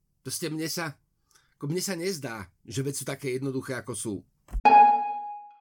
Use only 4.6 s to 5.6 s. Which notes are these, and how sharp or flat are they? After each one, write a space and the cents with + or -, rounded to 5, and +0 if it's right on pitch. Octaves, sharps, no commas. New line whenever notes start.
G#5 -5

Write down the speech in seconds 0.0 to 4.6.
proste mne sa ako mne sa nezdá, že veci sú také jednoduché, ako sú.